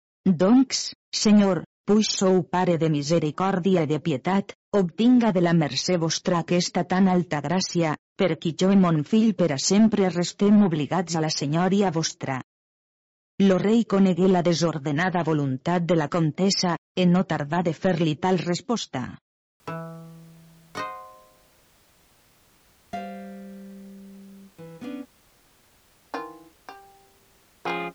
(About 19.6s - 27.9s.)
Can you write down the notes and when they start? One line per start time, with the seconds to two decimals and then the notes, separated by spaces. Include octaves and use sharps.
19.67 E3
20.75 C5 D#5 F#5
22.93 G3 C5 F5
24.58 E3
24.81 B3 C#4 D4
26.14 D#3 E3 F4
26.69 G4
27.65 F3 G#3 C4 C#4 F4 G#4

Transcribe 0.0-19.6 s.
Doncs, senyor, puix sou pare de misericòrdia i de pietat, obtinga de la mercè vostra aquesta tan alta gràcia, per qui jo i mon fill per a sempre restem obligats a la senyoria vostra. Lo rei conegué la desordenada voluntat de la comtessa, e no tardà de fer-li tal resposta.